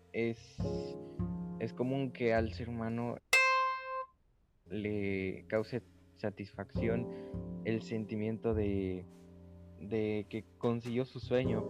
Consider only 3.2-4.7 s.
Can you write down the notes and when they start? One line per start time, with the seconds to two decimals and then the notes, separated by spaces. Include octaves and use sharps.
3.33 C5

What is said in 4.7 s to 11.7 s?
le cause satisfacción el sentimiento de, de que consiguió su sueño,